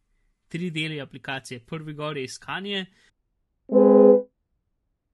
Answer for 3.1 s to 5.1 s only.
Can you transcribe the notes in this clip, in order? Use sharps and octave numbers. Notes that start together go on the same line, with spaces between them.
G#3 C4 G#4 B4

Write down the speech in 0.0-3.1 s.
tri deli aplikacije. Prvi gor je iskanje,